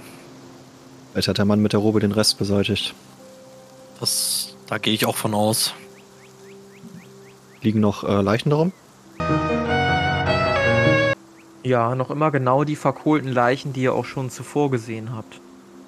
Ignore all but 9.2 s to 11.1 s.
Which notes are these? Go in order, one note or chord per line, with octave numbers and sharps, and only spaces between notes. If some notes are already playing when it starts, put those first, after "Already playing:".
Already playing: E2 D#5
D#3
A#3
F#1 F#5
E2
F#1
B1 E5
B1
C#5
A#2
D#3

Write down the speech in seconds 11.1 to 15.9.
Ja, noch immer genau die verkohlten Leichen, die ihr auch schon zuvor gesehen habt.